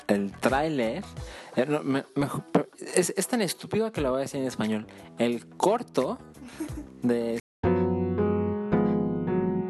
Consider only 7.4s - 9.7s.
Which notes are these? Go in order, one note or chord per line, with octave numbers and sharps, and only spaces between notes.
F#2 F3 F#3 B3
G#3
G#1 G#2 F3 G#3 B3
F#3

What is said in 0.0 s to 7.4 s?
el. Eh, es, es, tan estúpido que lo voy a decir en español. El corto de